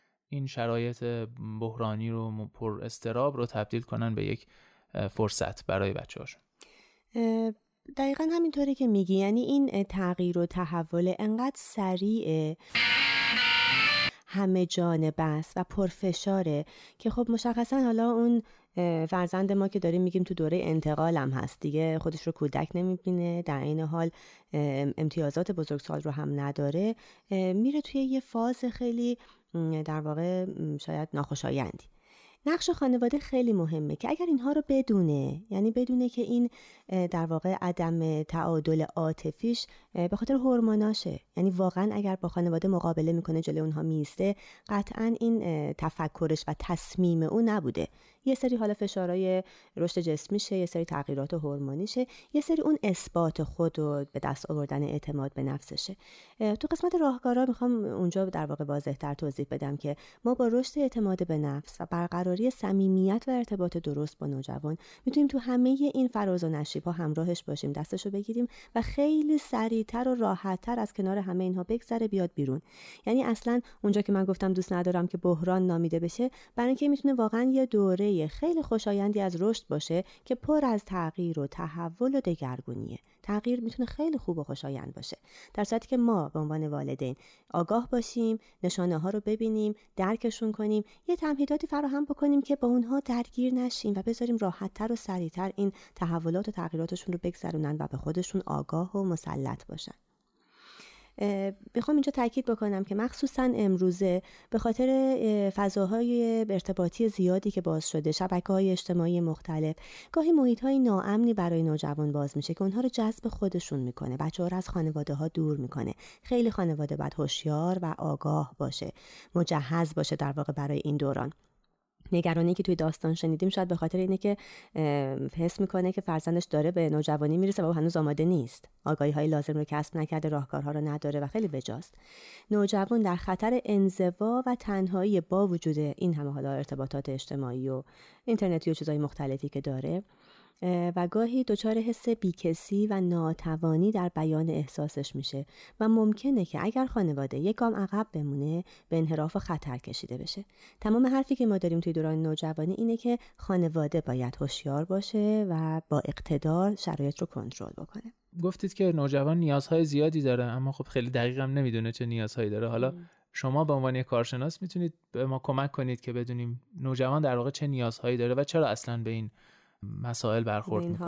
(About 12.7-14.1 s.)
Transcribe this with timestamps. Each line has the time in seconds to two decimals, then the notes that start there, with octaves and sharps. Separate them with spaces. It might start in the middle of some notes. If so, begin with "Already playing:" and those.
12.76 A#3 B3
12.98 A#3 C#4
13.37 B3 A#4
13.70 C3 A4
13.87 B1 D5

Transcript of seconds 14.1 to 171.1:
همه جانب است و پرفشاره که خب مشخصا حالا اون فرزند ما که داریم میگیم تو دوره انتقال هم هست دیگه خودش رو کودک نمی‌بینه در این حال امتیازات بزرگسال رو هم نداره. میره توی یه فاز خیلی در واقع شاید ناخوشایندی. نقش خانواده خیلی مهمه که اگر اینها رو بدونه یعنی بدونه که این در واقع عدم تعادل عاطفیش به خاطر هورموناشه. یعنی واقعا اگر با خانواده مقابله می‌کنه جلوی اونها میسته قطعا این تفکرش و تصمیم او نبوده. یه سری حالا فشارهای رشد جسمیشه یه سری تغییرات هورمونیشه یه سری اون اثبات خود و به دست آوردن اعتماد به نفسشه. تو قسمت راهکارا می‌خوام اونجا در واقع واضحتر توضیح بدم که ما با رشد اعتماد به نفس و برقراری صمیمیت و ارتباط درست با نوجوان. می‌تونیم تو همه این فراز و نشیب همراهش باشیم. دستشو بگیریم و خیلی سریعتر و راحتتر از کنار همه اینها بگذره بیاد بیرون. یعنی اصلا اونجا که من گفتم دوست ندارم که بحران نامیده بشه برای اینکه می‌تونه واقعا یه دوره خیلی خوشایندی از رشد باشه که پر از تغییر و تحول و دگرگونیه. تغییر می‌تونه خیلی خوب و خوشایند باشه. در صورتی که ما به عنوان والدین آگاه باشیم نشانه ها رو ببینیم درکشون کنیم یه تمهیداتی فراهم بکنیم که با اونها درگیر نشیم و بذاریم راحتتر و سریعتر این تحولات و تغییراتشون رو بگذرونن و به خودشون آگاه و مسلط باشن. می‌خوام اینجا تاکید بکنم که مخصوصا امروزه به خاطر فضاهای ارتباطی زیادی که باز شده شبکه های اجتماعی مختلف گاهی محیط های ناامنی برای نوجوان باز میشه که اونها رو جذب خودشون می‌کنه. بچه ها رو از خانواده ها دور می‌کنه. خیلی خانواده باید هوشیار و آگاه باشه مجهز باشه در واقع برای این دوران. نگرانی که توی داستان شنیدیم شاید به خاطر اینه که حس می‌کنه که فرزندش داره به نوجوانی می‌رسه و هنوز آماده نیست. آگاهی های لازم رو کسب نکرده راهکارها رو نداره و خیلی بجاست. نوجوان در خطر انزوا و تنهایی با وجود این همه حالا ارتباطات اجتماعی و اینترنتی و چیزهای مختلفی که داره و گاهی دچار حس بیکسی و ناتوانی در بیان احساسش میشه و ممکنه که اگر خانواده یک گام عقب بمونه به انحراف و خطر کشیده بشه. تمام حرفی که ما داریم توی دوران نوجوانی اینه که خانواده باید هوشیار باشه و با اقتدار شرایط رو کنترل بکنه. گفتید که نوجوان نیازهای زیادی داره اما خب خیلی دقیق هم نمی‌دونه چه نیازهایی داره. حالا شما به عنوان یک کارشناس می‌تونید به ما کمک کنید که بدونیم نوجوان در واقع چه نیازهایی داره و چرا اصلا به این مسائل برخورد این می‌کنه.